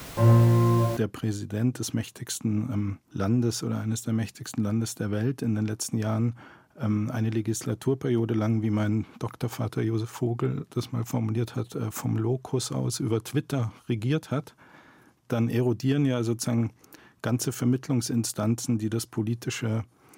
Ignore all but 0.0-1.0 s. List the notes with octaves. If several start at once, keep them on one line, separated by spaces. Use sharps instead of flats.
A#2 F3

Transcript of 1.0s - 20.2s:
der Präsident des mächtigsten ähm, Landes oder eines der mächtigsten Landes der Welt in den letzten Jahren ähm, eine Legislaturperiode lang, wie mein Doktorvater Josef Vogel das mal formuliert hat, äh, vom Lokus aus über Twitter regiert hat, dann erodieren ja sozusagen ganze Vermittlungsinstanzen, die das Politische